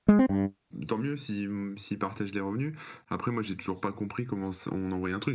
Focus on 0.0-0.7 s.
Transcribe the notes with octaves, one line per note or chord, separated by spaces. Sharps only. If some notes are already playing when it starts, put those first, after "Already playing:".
G#3
C4
G2